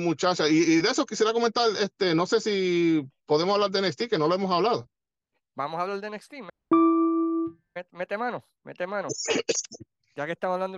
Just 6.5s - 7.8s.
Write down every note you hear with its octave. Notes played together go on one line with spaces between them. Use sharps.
E4 D6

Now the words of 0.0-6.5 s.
muchacha, y, de eso quisiera comentar, este, no sé si podemos hablar de NXT, que no lo hemos hablado. Vamos a hablar de NXT,